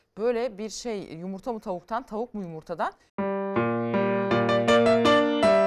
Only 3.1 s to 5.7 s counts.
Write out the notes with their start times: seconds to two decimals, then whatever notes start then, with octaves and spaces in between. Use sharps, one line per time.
3.18 G3
3.56 A#2
3.94 G3
4.31 A#2 D5
4.49 D5
4.68 A#3 D5
4.86 E5
5.05 D4 D5
5.43 G3 E5